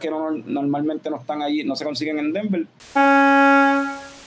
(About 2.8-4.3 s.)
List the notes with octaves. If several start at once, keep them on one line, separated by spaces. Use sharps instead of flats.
C#4